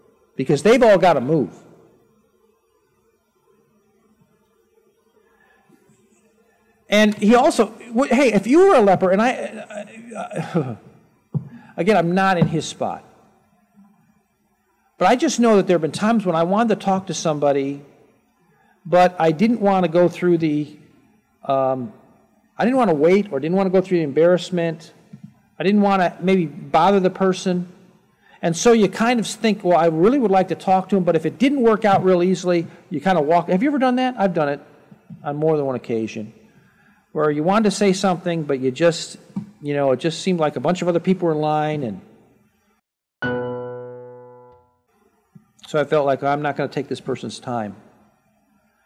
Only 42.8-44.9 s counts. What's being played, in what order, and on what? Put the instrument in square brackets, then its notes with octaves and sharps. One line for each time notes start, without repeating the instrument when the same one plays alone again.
[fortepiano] B2 F#6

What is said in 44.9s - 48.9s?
so I felt like I'm not going to take this person's time.